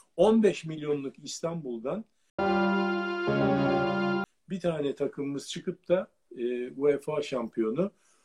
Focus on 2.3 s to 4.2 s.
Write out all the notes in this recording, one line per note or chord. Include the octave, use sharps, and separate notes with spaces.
G3 F4
F4
F4
C#3 G#3
G3
F4
G3
F4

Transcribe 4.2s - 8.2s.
bir tane takımımız çıkıp da e, UEFA şampiyonu